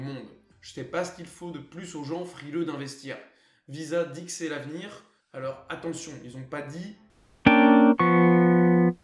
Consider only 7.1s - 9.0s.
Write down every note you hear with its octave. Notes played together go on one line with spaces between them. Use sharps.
A#3 C#4 D4 G5 A5
F3 B3 C#6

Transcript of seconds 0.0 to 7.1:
monde. Je sais pas ce qu'il faut de plus aux gens frileux d'investir. Visa dit que c'est l'avenir. Alors attention, ils n'ont pas dit